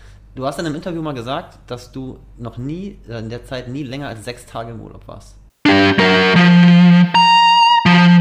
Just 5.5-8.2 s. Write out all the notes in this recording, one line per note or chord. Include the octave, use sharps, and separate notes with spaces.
D4 G4
F#3 A#4
F3
A#5
F3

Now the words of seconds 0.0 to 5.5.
Du hast in einem Interview mal gesagt, dass du noch nie, äh, in der Zeit nie länger als sechs Tage im Urlaub warst.